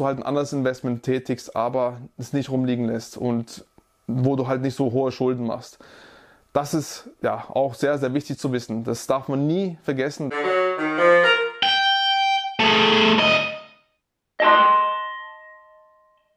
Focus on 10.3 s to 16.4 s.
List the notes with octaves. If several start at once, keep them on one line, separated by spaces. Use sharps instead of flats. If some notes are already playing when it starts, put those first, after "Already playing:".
D3
F#3
D#3
F3
A#4
G5
A3 G#4
D2 D#5
D#5 A5 C6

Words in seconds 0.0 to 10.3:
du halt ein anderes Investment tätigst, aber es nicht rumliegen lässt und wo du halt nicht so hohe Schulden machst. Das ist ja auch sehr, sehr wichtig zu wissen. Das darf man nie vergessen,